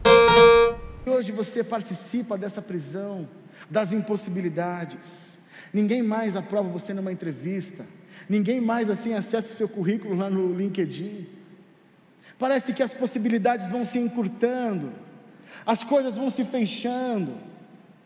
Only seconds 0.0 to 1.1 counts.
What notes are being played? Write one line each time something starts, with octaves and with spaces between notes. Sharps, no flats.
A#3 C5
A#4
A#3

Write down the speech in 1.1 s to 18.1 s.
hoje você participa dessa prisão das impossibilidades. Ninguém mais aprova você numa entrevista, ninguém mais assim acessa o seu currículo lá no LinkedIn. Parece que as possibilidades vão se encurtando. as coisas vão se fechando.